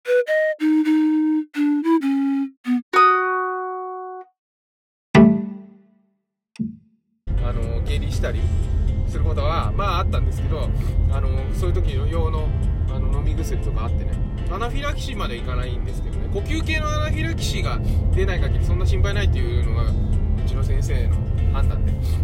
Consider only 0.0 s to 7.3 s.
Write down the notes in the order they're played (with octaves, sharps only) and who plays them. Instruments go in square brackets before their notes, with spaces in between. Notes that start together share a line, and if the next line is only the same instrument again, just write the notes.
[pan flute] B4
D#5
D#4
D#4
D4
E4
C#4
B3
[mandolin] F#4 D#6
[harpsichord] G3 A3 D4